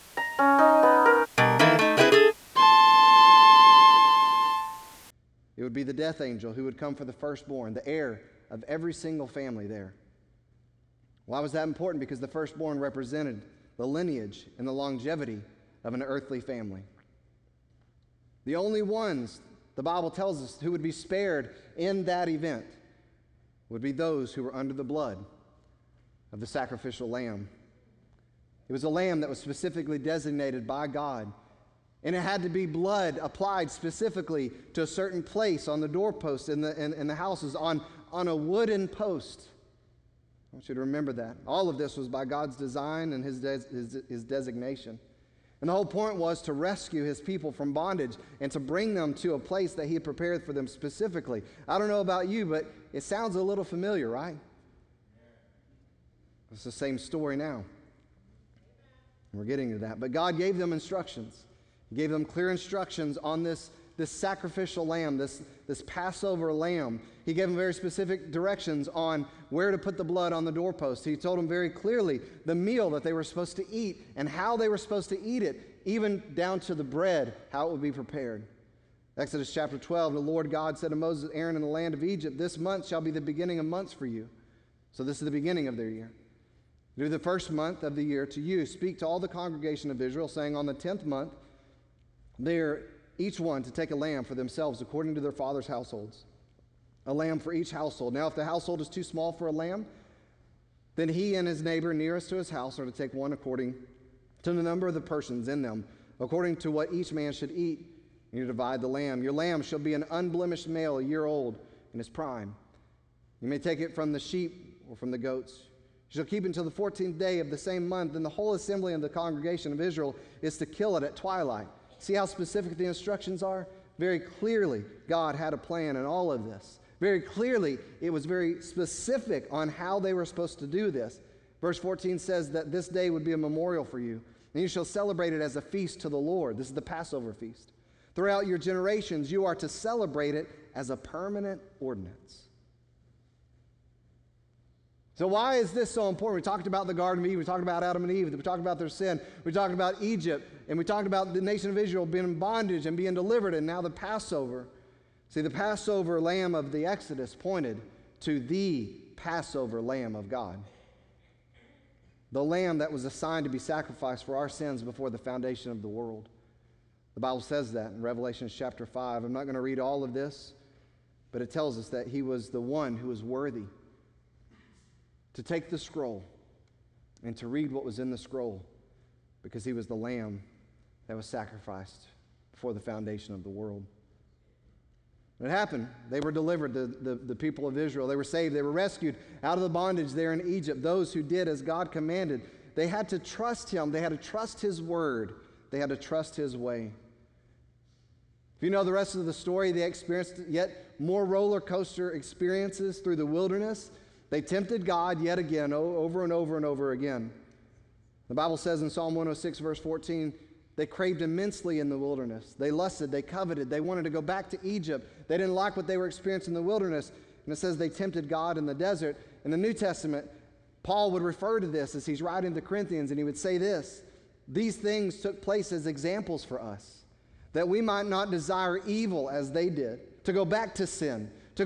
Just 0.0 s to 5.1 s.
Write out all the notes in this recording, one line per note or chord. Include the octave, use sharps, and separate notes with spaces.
A#5
C#4
D#4
B3
A#4
B2 G3 A#4
D#3 E3 A#3 E4 A4
A3 D#4
G#3 A#3 C4 E4 G#4 B4
G#4 A4
A5 C6